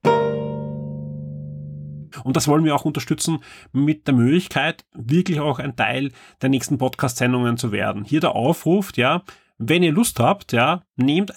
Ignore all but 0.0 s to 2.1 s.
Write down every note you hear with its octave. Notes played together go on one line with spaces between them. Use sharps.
D2 G2 A#4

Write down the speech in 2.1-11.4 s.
Und das wollen wir auch unterstützen mit der Möglichkeit, wirklich auch ein Teil der nächsten Podcast-Sendungen zu werden. Hier der Aufruf, ja, wenn ihr Lust habt, ja, nehmt